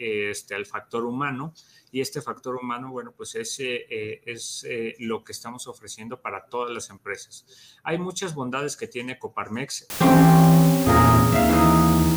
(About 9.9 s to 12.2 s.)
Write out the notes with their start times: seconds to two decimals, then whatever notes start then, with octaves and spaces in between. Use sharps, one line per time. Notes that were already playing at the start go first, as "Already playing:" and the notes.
10.00 E3 C4 C#4 G4
10.86 G#1 E2 A#2 G#4 A#4
11.32 D#2 E5 F5
11.49 E3 D#4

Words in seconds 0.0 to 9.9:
este, al factor humano. Y este factor humano, bueno, pues ese es lo que estamos ofreciendo para todas las empresas. Hay muchas bondades que tiene Coparmex